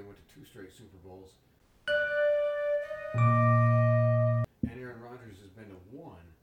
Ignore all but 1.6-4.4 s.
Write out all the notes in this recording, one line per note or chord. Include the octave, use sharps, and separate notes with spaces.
D5 F#6
D#5
A#2 D6